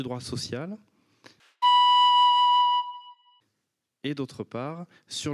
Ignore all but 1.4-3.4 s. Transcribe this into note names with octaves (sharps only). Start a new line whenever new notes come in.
B5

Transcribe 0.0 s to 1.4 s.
du droit social,